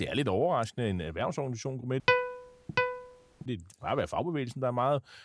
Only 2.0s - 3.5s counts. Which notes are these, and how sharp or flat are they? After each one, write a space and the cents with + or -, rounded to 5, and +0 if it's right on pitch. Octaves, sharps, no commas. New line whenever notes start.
B4 +10
B4 +15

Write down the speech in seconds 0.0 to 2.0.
Det er lidt overraskende, en erhvervsorganisation går med.